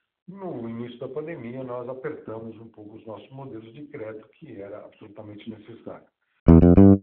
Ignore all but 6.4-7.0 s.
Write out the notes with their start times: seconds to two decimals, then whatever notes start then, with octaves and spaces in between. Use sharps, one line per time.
6.48 E2
6.62 F2
6.77 G2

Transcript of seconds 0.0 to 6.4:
no início da pandemia nós apertamos um pouco os nossos modelos de crédito, que era absolutamente necessário.